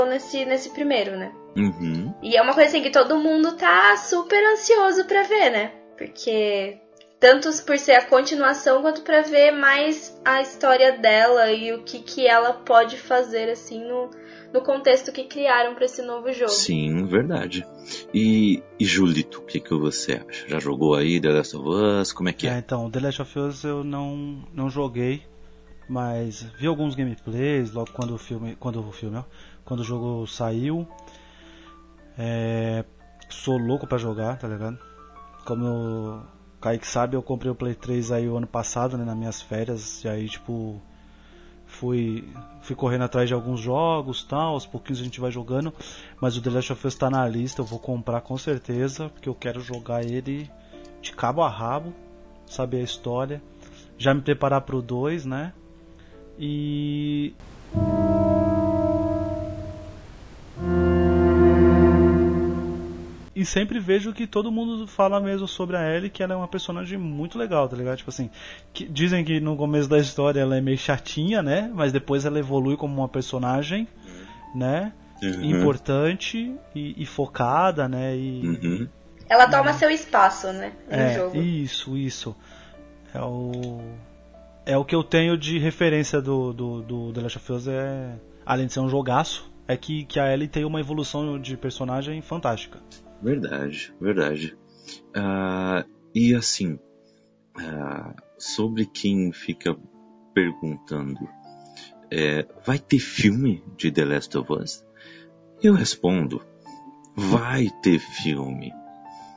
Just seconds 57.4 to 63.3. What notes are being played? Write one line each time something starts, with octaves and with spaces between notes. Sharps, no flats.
F1 G2 D#4 E4
E2 F3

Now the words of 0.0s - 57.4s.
nesse, nesse primeiro, né? Uhum. E é uma coisa assim que todo mundo tá super ansioso pra ver, né? Porque tanto por ser a continuação quanto para ver mais a história dela e o que, que ela pode fazer assim no, no contexto que criaram para esse novo jogo. Sim, verdade. E, e Julito, o que, que você acha? Já jogou aí The Last of Us? Como é que é? é? Então, The Last of Us eu não, não joguei, mas vi alguns gameplays logo quando o filme, quando o filme, ó, quando o jogo saiu. É, sou louco para jogar, tá ligado? Como o Kaique sabe, eu comprei o Play 3 aí o ano passado, né, nas minhas férias, e aí tipo fui, fui correndo atrás de alguns jogos, tal, aos pouquinhos a gente vai jogando, mas o The Last of Us está na lista, eu vou comprar com certeza, porque eu quero jogar ele de cabo a rabo, saber a história, já me preparar para o 2, né? E,